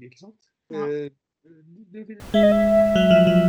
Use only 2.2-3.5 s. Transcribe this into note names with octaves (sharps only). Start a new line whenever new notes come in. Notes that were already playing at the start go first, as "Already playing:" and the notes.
G#3 E5
D#5
E5
F#3
F3
F3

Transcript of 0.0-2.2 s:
ikke sant? Ja. Eh, du- Det